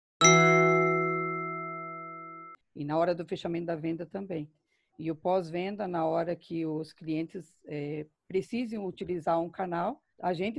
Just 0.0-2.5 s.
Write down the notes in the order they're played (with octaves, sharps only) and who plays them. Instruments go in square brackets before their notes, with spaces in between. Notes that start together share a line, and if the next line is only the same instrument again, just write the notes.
[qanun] E3 F#4 [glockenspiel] E6 C7